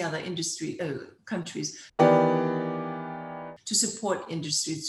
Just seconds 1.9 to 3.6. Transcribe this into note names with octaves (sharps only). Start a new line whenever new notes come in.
D#3 E3 B3 G4 D5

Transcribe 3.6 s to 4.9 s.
to support industries